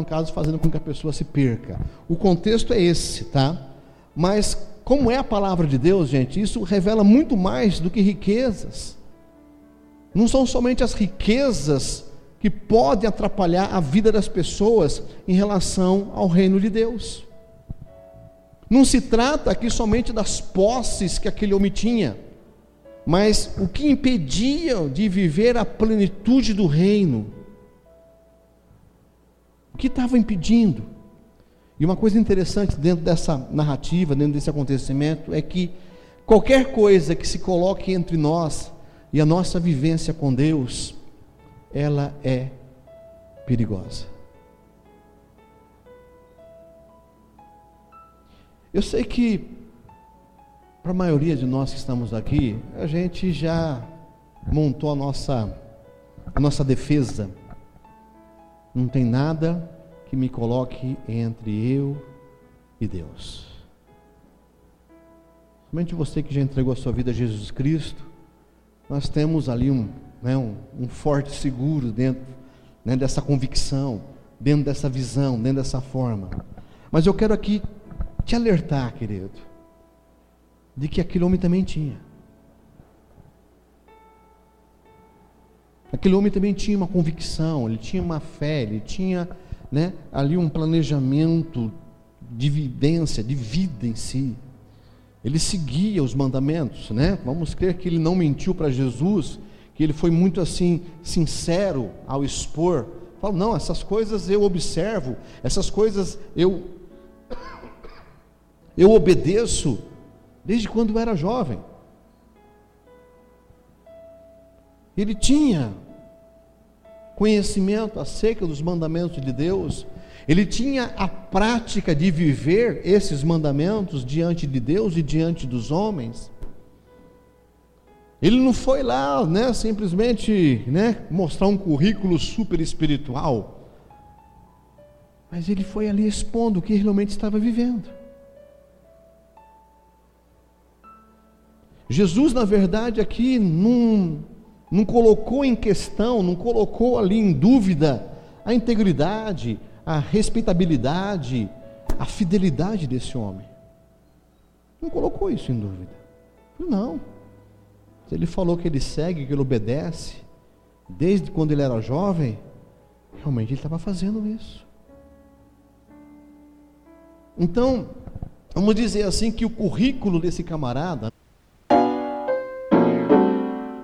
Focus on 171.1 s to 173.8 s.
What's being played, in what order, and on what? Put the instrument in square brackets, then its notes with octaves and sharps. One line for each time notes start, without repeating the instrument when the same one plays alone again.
[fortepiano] B3 D4 F#4 D5 F5 G#5
C5
F2 B2 F3 A#3 C#4 E4
G3 A3 C4 D4 F#4